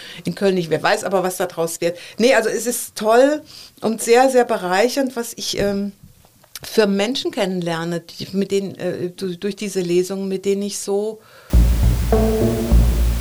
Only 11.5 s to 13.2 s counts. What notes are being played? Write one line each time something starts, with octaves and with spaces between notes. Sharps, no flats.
A#1
A#1
A3
A#2
A#1